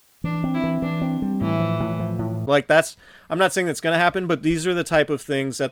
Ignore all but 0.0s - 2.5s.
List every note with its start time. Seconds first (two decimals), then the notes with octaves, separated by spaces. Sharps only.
0.24 E3 D4
0.44 C4
0.54 E4
0.64 E3
0.82 E3 D4
1.02 C4
1.22 G3
1.41 A2 E3
1.60 F3
1.80 A2
1.99 F3
2.19 A2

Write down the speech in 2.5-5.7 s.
Like that's, I'm not saying that's going to happen, but these are the type of things that